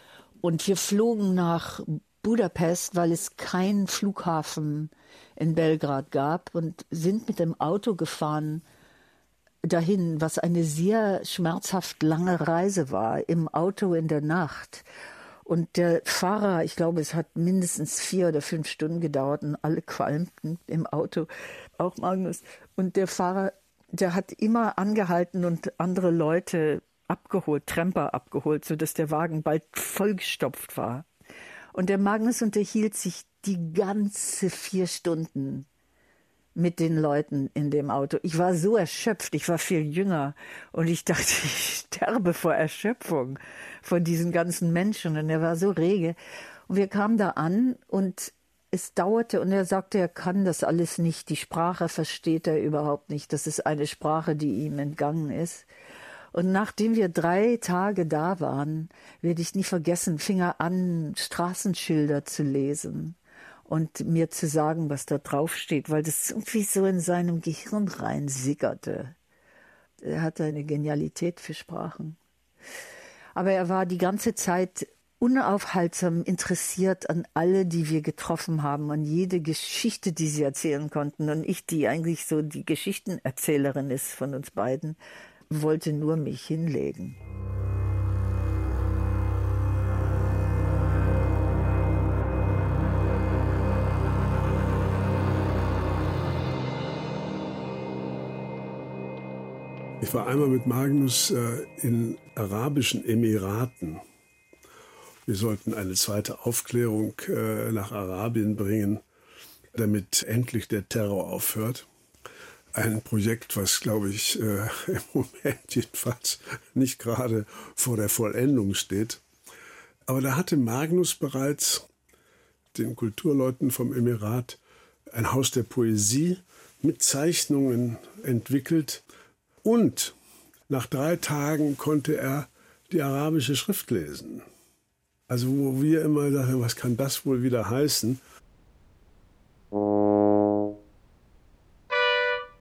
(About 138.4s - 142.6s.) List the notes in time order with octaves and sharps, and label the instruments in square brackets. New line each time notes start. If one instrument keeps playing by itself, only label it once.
[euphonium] G#2
[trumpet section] B4 D5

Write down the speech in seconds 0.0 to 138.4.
Und wir flogen nach Budapest, weil es keinen Flughafen in Belgrad gab und sind mit dem Auto gefahren dahin, was eine sehr schmerzhaft lange Reise war, im Auto in der Nacht. Und der Fahrer, ich glaube, es hat mindestens vier oder fünf Stunden gedauert und alle qualmten im Auto, auch Magnus. Und der Fahrer, der hat immer angehalten und andere Leute abgeholt, Tremper abgeholt, sodass der Wagen bald vollgestopft war. Und der Magnus unterhielt sich die ganze vier Stunden mit den Leuten in dem Auto. Ich war so erschöpft, ich war viel jünger und ich dachte, ich sterbe vor Erschöpfung von diesen ganzen Menschen und er war so rege. Und wir kamen da an und es dauerte und er sagte, er kann das alles nicht, die Sprache versteht er überhaupt nicht, das ist eine Sprache, die ihm entgangen ist. Und nachdem wir drei Tage da waren, werde ich nie vergessen, fing er an, Straßenschilder zu lesen und mir zu sagen, was da drauf steht, weil das irgendwie so in seinem Gehirn reinsickerte. Er hatte eine Genialität für Sprachen. Aber er war die ganze Zeit unaufhaltsam interessiert an alle, die wir getroffen haben, an jede Geschichte, die sie erzählen konnten. Und ich, die eigentlich so die Geschichtenerzählerin ist von uns beiden, wollte nur mich hinlegen. Ich war einmal mit Magnus äh, in arabischen Emiraten. Wir sollten eine zweite Aufklärung äh, nach Arabien bringen, damit endlich der Terror aufhört. Ein Projekt, was, glaube ich, äh, im Moment jedenfalls nicht gerade vor der Vollendung steht. Aber da hatte Magnus bereits den Kulturleuten vom Emirat ein Haus der Poesie mit Zeichnungen entwickelt, und nach drei Tagen konnte er die arabische Schrift lesen. Also wo wir immer sagen, was kann das wohl wieder heißen?